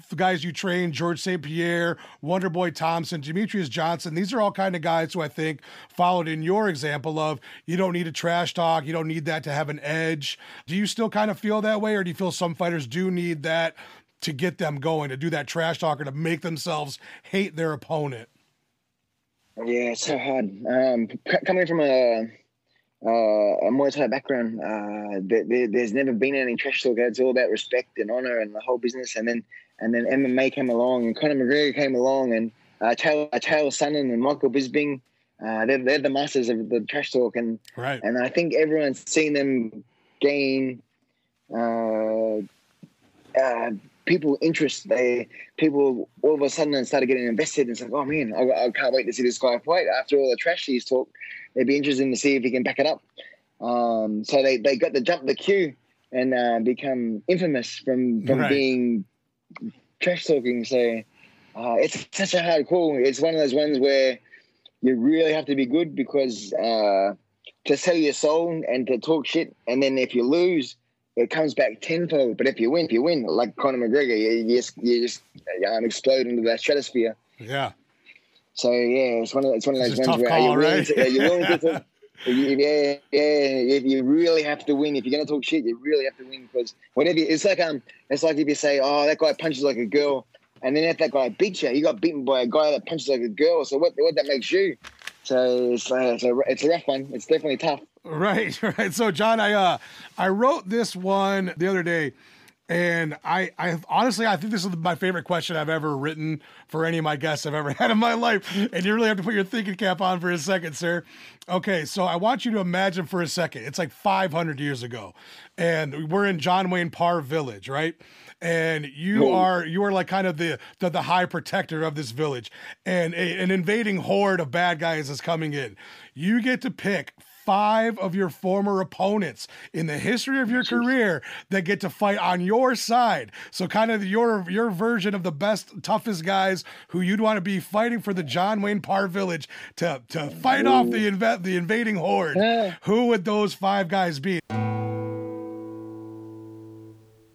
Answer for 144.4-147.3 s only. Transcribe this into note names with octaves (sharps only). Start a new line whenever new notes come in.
A2 B3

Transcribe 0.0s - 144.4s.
guys you trained, George St. Pierre, Wonder Boy Thompson, Demetrious Johnson. These are all kind of guys who I think followed in your example of you don't need a trash talk, you don't need that to have an edge. Do you still kind of feel that way, or do you feel some fighters do need that to get them going, to do that trash talker, to make themselves hate their opponent? Yeah, it's so hard. Um, coming from a uh, a Muay Thai background, uh, there, there, there's never been any trash talk. It's all about respect and honor and the whole business. And then and then MMA came along, and Conor McGregor came along, and uh, Taylor, uh, Taylor Sonnen and Michael Bisping. Uh, they're, they're the masters of the trash talk, and Right. and I think everyone's seen them gain uh, uh, people interest. They people all of a sudden started getting invested. It's like, oh man, I, I can't wait to see this guy fight. After all the trash he's talked, it'd be interesting to see if he can back it up. Um, so they, they got to jump the queue and uh, become infamous from from Right. being trash talking. So uh, it's such a hard call. It's one of those ones where you really have to be good because uh, to sell your soul and to talk shit, and then if you lose, it comes back tenfold. But if you win, if you win, like Conor McGregor, you, you just you just um, explode into that stratosphere. Yeah. So yeah, it's one of it's one of those ones where call, are you willing right? to, are willing to talk, you- yeah, yeah, you, you really have to win. If you're gonna talk shit, you really have to win because whatever. you- It's like um, it's like if you say, oh, that guy punches like a girl, and then if that guy beats you, you got beaten by a guy that punches like a girl. So what what that makes you? So it's uh, it's a it's a rough one. It's definitely tough. Right, right. So, John, I uh, I wrote this one the other day, and I, I honestly, I think this is my favorite question I've ever written for any of my guests I've ever had in my life. And you really have to put your thinking cap on for a second, sir. Okay, so I want you to imagine for a second. It's like 500 years ago, and we're in John Wayne Parr Village, right? And you are you are like kind of the the, the high protector of this village, and a, an invading horde of bad guys is coming in. You get to pick five of your former opponents in the history of your career that get to fight on your side. So kind of your your version of the best toughest guys who you'd want to be fighting for the John Wayne Parr Village to to fight off the inv- the invading horde. who would those five guys be?